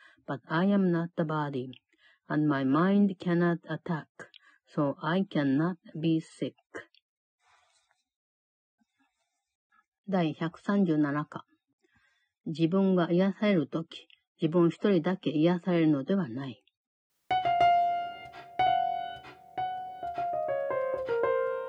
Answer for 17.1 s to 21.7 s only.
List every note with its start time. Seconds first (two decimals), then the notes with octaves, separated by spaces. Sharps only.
17.31 F#5
17.45 F5
17.61 F5
18.59 F#5
18.66 F5
19.58 F#5
20.03 F5
20.18 F5
20.33 D#5
20.48 C#5
20.70 C5
20.94 C5
21.09 A#4
21.23 C5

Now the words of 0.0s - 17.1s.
but I am not the body, and my mind cannot attack, so I cannot be sick. 第137課 自分が癒されるとき、自分一人だけ癒されるのではない。